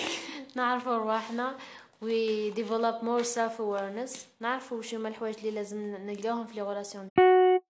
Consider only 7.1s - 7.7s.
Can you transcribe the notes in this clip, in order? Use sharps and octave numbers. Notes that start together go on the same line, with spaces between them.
F#4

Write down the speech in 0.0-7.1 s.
نعرفوا رواحنا. We develop more self awareness نعرفوا وش هما الحوايج اللي لازم نلقاهم في لي غولاسيون